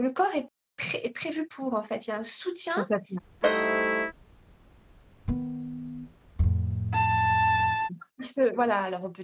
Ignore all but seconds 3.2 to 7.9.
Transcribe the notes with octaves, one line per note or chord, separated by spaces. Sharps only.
G3 A3 D#4 E4 C5 D#5 F#5
D#3 B3
F2 A2
A5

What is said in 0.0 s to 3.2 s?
le corps est, est prévu pour en fait. Il y a un soutien.